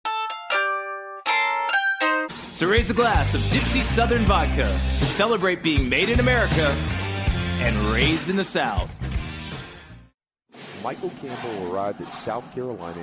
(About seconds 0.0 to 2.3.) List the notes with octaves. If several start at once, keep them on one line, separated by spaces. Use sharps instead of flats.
A4
F5
G4 B4 D5 F6
C#4 A4 A#4 C6
G5 F6
D#4 C5